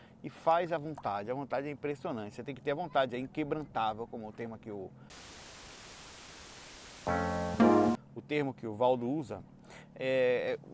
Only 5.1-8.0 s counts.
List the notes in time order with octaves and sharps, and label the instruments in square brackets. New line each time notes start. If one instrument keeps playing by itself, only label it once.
[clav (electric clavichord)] F2 A3 C#4
[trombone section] G#2 [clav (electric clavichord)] G3 A#4 D5 [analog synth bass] A#3 [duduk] F4